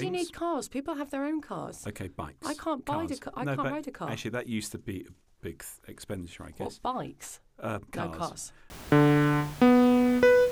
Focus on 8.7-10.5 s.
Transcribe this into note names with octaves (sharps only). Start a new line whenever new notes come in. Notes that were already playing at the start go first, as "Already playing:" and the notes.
D3
B3
B4